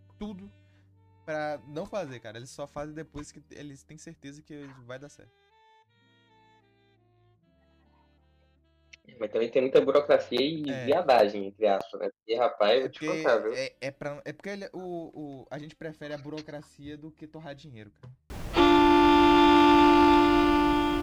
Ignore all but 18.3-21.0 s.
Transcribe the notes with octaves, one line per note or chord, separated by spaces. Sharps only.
D4 F4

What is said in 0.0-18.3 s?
tudo pra não fazer, cara. Eles só fazem depois que eles têm certeza que vai dar certo. Mas também tem muita burocracia e É. viadagem, entre aspas, né? E, rapaz, eu É vou te porque, contar, viu? é, é, pra, é porque ele- o, o, a gente prefere a burocracia do que torrar dinheiro, cara.